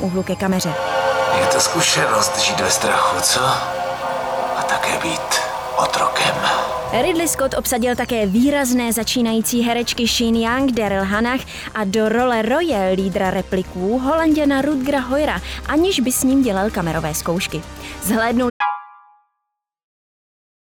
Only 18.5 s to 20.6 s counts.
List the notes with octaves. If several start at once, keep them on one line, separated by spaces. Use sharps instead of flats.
G#5 B5 C6 D6 F6